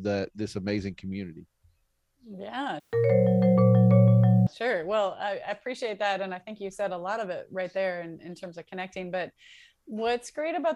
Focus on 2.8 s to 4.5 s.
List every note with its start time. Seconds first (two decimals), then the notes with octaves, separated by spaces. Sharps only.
2.93 A#2 A#4
3.04 C#5
3.10 F#3 C5
3.27 F#3
3.42 F#3 C5
3.58 A#2 C5
3.75 F#3
3.91 A#2 C#5
4.08 A#2
4.24 F#3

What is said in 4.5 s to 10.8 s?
sure. Well, I, appreciate that. And I think you said a lot of it right there in, in terms of connecting. But what's great about